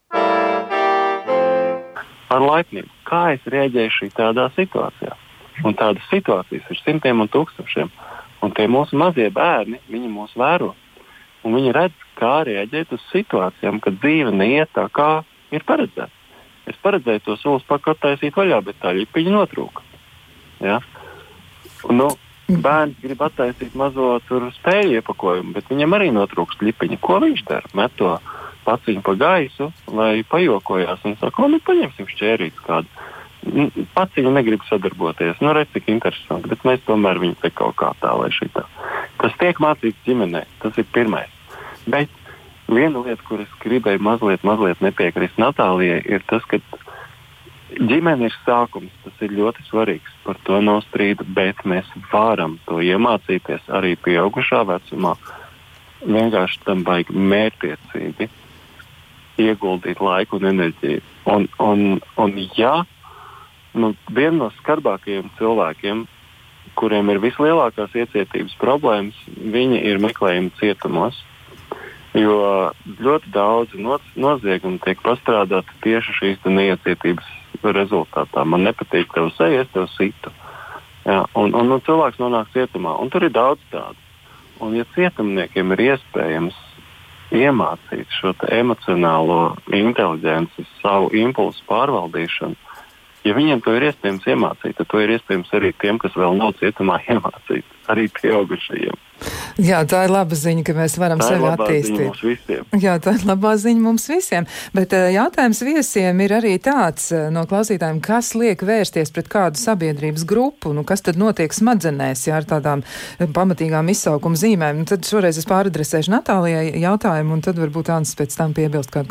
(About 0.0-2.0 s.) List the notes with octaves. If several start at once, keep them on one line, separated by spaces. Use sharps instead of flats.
A2 G3 A#3 E4
G3 A#3 E4 G4
A2 F3 C4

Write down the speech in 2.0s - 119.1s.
Ar laipnību. Kā es rēģēšu tādā situācijā? Un tādas situācijas ir simtiem un tūkstošiem. Un tie mūsu mazie bērni, viņi mūs vēro. Un viņi redz, kā rēģēt uz situācijām, kad dzīve neiet tā, kā ir paredzēts. Es paredzēju to solis pakāpēt taisīt vaļā, bet tā ļipiņa notrūka. Ja? Un, nu, bērns grib attaisīt mazo spēļu iepakojumu, bet viņam arī notrūkst ļipiņa. Ko viņš dara? Met to paciņu pa gaisu, lai pajokojās un saka, nu, paņemsim šķērīti kādu. Pats viņa negrib sadarboties. Nu, redz, cik interesanti. Bet mēs tomēr viņu te kaut kā tā, lai šī tā. Tas tiek mācīts ģimenē. Tas ir pirmais. Bet viena lieta, kuras gribēju mazliet, mazliet nepiekrist Natālijai, ir tas, ka ģimene ir sākums. Tas ir ļoti svarīgs. Par to nav strīdu, bet mēs varam to iemācīties arī pieaugušā vecumā. Vienkārši tam vajag mērķtiecīgi ieguldīt laiku un enerģiju. Un, un, un ja nu, viena no skarbākajiem cilvēkiem, kuriem ir vislielākās iecietības problēmas, viņi ir meklējumi cietumos. Jo ļoti daudz noziegumu tiek pastrādāti tieši šīs neiecietības rezultātā. Man nepatīk tev seja, es tev situ. Ja, un, un, un cilvēks nonāk cietumā, un tur ir daudz tādu. Un, ja cietumniekiem ir iespējams iemācīt šo emocionālo inteligenci, savu impulsu pārvaldīšanu, ja viņiem to ir iespējams iemācīt, tad to ir iespējams arī tiem, kas vēl nav cietumā iemācīt, arī pieaugušajiem. Jā, tā ir laba ziņa, ka mēs varam sevi attīstīt. Jā, tā ir labā ziņa mums visiem. Bet eh, jautājums viesiem ir arī tāds eh, no klausītājiem, kas liek vērsties pret kādu sabiedrības grupu, nu kas tad notiek smadzenēs, ja ar tādām eh, pamatīgām izsaukuma zīmēm. Nu, tad šoreiz es pāradresēšu Natālijai jautājumu, un tad varbūt Ants pēc tam piebilst kādu